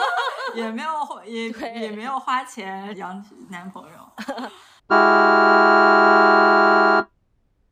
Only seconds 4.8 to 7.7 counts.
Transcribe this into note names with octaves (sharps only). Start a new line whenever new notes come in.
G#3 E4 F#4 G4 F6